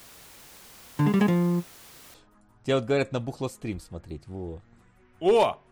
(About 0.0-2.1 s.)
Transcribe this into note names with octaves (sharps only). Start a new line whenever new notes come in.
D3
G#3
G3
G#3
F3